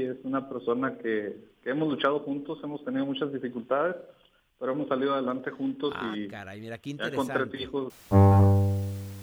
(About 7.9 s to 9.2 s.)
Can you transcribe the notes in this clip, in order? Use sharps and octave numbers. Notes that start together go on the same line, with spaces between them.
G2